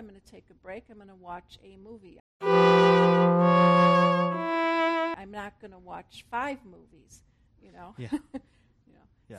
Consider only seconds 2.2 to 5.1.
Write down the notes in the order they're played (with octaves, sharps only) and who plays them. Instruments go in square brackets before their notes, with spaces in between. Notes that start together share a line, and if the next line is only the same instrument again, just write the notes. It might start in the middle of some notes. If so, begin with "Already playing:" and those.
[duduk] F3 [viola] G4 B4
[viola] C#5
E4